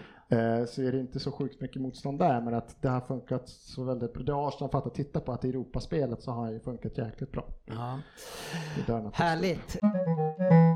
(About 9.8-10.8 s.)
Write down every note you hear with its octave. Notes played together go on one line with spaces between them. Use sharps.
G#3
F#3
E3
D#3
F#3
E3